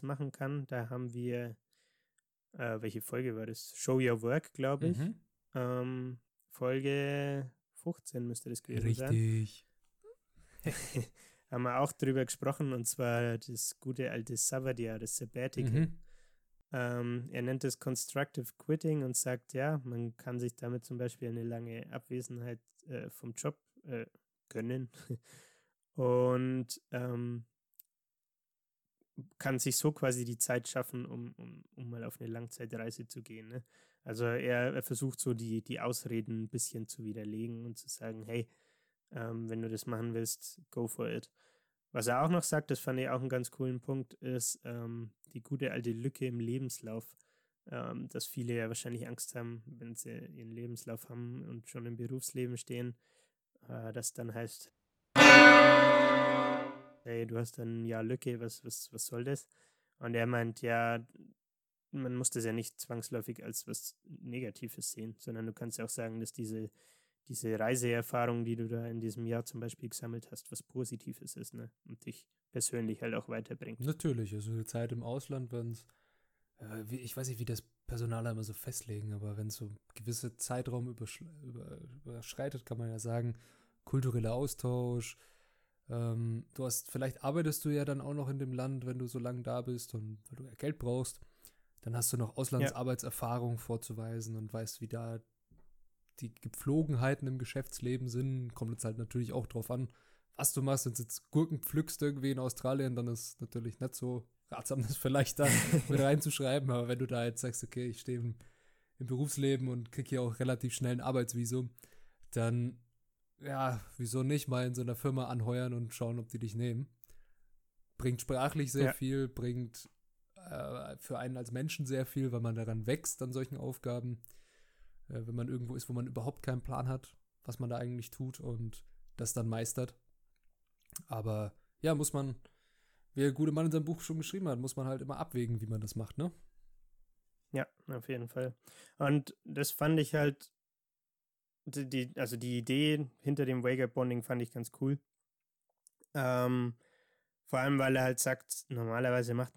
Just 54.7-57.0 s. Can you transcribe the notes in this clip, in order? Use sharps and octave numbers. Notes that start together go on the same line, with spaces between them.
C3 B3 D4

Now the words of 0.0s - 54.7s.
machen kann. Da haben wir, äh, welche Folge war das? Show Your Work, glaube ich. Mhm. Ähm, Folge 15 müsste das gewesen sein. Richtig. Haben wir auch drüber gesprochen und zwar das gute alte Savadia, das Sabbatical. Mhm. Ähm, er nennt es Constructive Quitting und sagt, ja, man kann sich damit zum Beispiel eine lange Abwesenheit äh, vom Job äh, gönnen und ähm, kann sich so quasi die Zeit schaffen, um, um, um mal auf eine Langzeitreise zu gehen. Ne? Also er, er versucht so die, die Ausreden ein bisschen zu widerlegen und zu sagen, hey, ähm, wenn du das machen willst, go for it. Was er auch noch sagt, das fand ich auch einen ganz coolen Punkt, ist ähm, die gute alte Lücke im Lebenslauf, ähm, dass viele ja wahrscheinlich Angst haben, wenn sie ihren Lebenslauf haben und schon im Berufsleben stehen, äh, das dann heißt,